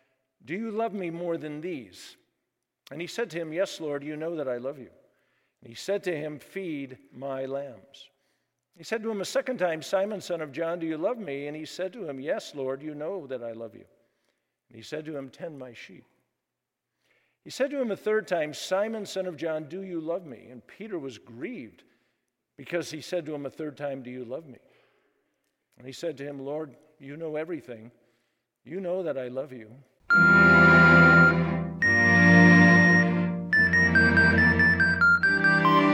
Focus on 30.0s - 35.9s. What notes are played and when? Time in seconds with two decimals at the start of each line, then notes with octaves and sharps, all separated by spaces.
30.10 E2 E3 G3 C4 F4 F6
31.81 G2 F3 A#3 D4 F4 A#6
33.52 F2 E3 G3 A#3 E4 A6
33.73 A#6
33.95 G6
34.17 G6
34.38 A6
34.59 A6
34.80 G6
35.01 F6
35.23 E3 G3 D4 G4 G6
35.44 G6
35.65 C6